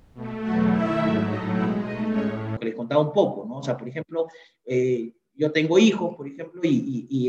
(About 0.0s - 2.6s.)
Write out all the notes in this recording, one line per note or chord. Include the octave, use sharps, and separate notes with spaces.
B2 A3
E2 B2 F#3 A3 F#4 F#5
F#2 D#3 A3 E4 E5
G#2 F#3 A3
A2 F#3 A3 D#4 D#5
B2 G#3 E4 E5
B2 D#4 D#5
A3
A2 G#3 C#4 C#5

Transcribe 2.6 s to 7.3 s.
que les contaba un poco, ¿no? O sea, por ejemplo, eh, yo tengo hijos, por ejemplo, y, y,